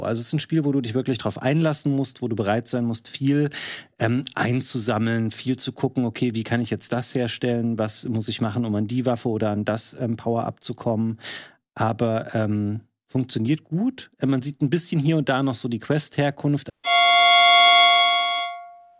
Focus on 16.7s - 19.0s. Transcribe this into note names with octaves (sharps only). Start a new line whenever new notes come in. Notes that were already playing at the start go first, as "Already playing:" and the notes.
F5 C#6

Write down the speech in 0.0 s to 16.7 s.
Also es ist ein Spiel, wo du dich wirklich drauf einlassen musst, wo du bereit sein musst, viel ähm, einzusammeln, viel zu gucken, okay, wie kann ich jetzt das herstellen? Was muss ich machen, um an die Waffe oder an das ähm, Power-Up zu kommen? Aber ähm, funktioniert gut. Äh, Man sieht ein bisschen hier und da noch so die Quest-Herkunft.